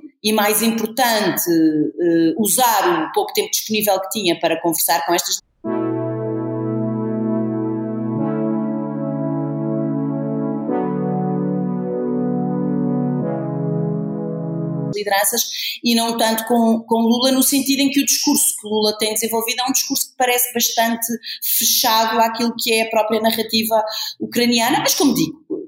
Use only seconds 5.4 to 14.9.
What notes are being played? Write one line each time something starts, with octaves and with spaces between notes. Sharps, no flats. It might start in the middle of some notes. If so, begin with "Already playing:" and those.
B2 A3 E4
D3 A3 C#4 E4
D3 F#3 B3
C#3 E3 G#3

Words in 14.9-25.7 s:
lideranças e não tanto com, com Lula, no sentido em que o discurso que Lula tem desenvolvido é um discurso que parece bastante fechado àquilo que é a própria narrativa ucraniana, mas como digo,